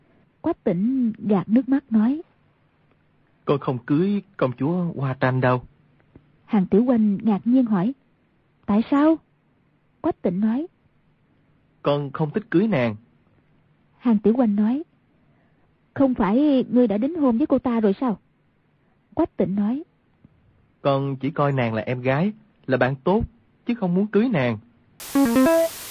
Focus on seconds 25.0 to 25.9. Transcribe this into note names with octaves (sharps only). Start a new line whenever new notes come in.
C#4
A#3
C4
E4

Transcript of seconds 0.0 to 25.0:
Quách tỉnh gạt nước mắt nói. Con không cưới công chúa Hoa Tranh đâu. Hàng tiểu huynh ngạc nhiên hỏi. Tại sao? Quách tỉnh nói. Con không thích cưới nàng. Hàng tiểu huynh nói. Không phải ngươi đã đính hôn với cô ta rồi sao? Quách tỉnh nói. Con chỉ coi nàng là em gái, là bạn tốt, chứ không muốn cưới nàng.